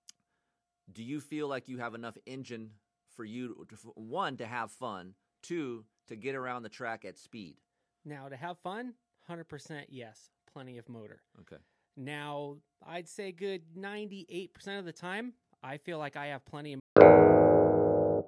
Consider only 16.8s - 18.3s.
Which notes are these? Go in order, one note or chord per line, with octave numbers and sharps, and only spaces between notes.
G#1 E2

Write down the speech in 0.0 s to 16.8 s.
Do you feel like you have enough engine for you to, one to have fun, two to get around the track at speed? Now, to have fun, 100% yes, plenty of motor. Okay. Now, I'd say good 98% of the time, I feel like I have plenty of